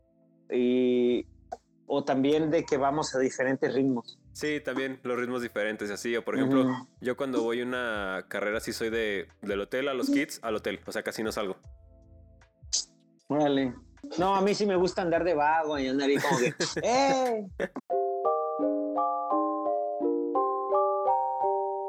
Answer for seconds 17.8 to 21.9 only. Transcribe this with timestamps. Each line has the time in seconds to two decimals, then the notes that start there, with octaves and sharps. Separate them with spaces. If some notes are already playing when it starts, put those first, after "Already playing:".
17.90 G4 C5 F5
18.24 A#4 D#5 G5 D6
18.59 D4 G#4 C5 D#5
18.95 C5 F5 G#5 D6
19.30 D#4 G#4 D5 G5 C6
19.65 G#4 D5 F5
20.00 D4 F4 A#4
20.35 G4 C5 G5 C6
20.70 G4 D5 G#5 D6
21.05 C5 G5 A#5
21.40 G4 D5 G5 A#5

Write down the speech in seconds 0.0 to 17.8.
y, o también de que vamos a diferentes ritmos. Sí, también los ritmos diferentes así. O por ejemplo, yo cuando voy a una carrera sí soy de, del hotel a los kids al hotel. O sea, casi no salgo. Órale. No, a mí sí me gusta andar de vago y andar ahí como que, ¡Ey!